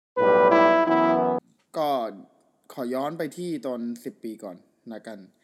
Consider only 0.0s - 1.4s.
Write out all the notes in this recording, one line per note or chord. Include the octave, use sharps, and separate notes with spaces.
B1 A2 G3 B4
E4
F#2 E3 B3 E4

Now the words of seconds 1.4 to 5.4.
ก็ ขอย้อนไปที่ตอน10ปีก่อน นะกัน